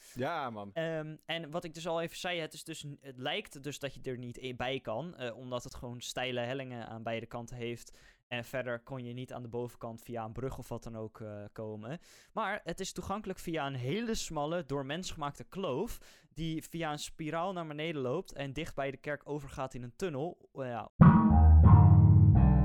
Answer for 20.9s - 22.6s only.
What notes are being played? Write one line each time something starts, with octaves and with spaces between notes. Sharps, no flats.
D#3 G#3 A3
D#2 D#3
F2 G#2 D3 F3
B1 D3